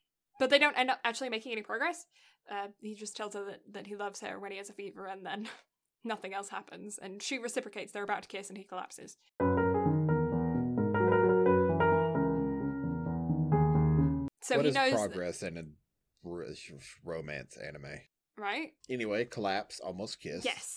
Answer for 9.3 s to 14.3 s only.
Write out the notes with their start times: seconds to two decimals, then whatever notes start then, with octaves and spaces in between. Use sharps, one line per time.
9.40 F#2 B4
9.57 A#4
9.63 F#2
9.74 G#4
9.86 D#3
10.09 E2 A#4
10.32 E2
10.54 B2
10.78 G#2 A#4
10.94 A#4
11.00 F#3
11.08 B4
11.12 A#4
11.23 F#3
11.29 A#4
11.46 F#2 B4
11.69 E3
11.80 A#4
11.92 E3
12.15 C#2 A#4
12.37 C#2
12.60 C#3
12.83 E2
13.06 E2
13.29 D#3
13.52 D#2 G#4
13.75 D#2
13.98 C#3